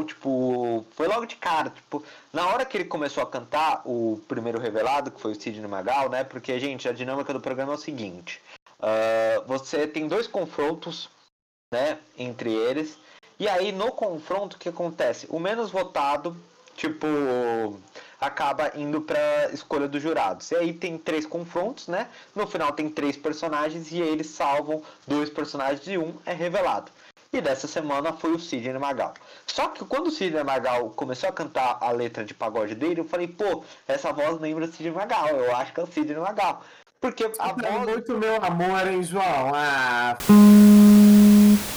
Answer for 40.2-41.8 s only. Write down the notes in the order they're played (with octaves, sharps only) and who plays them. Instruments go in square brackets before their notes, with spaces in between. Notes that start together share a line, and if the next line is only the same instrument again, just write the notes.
[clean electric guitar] G#3